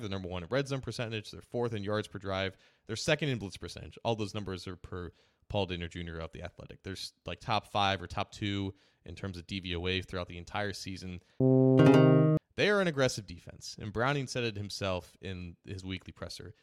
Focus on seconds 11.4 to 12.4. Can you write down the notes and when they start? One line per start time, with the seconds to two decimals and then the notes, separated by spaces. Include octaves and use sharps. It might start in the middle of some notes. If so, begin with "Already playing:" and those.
Already playing: C3
11.79 D#3
11.86 C#3
11.94 D#3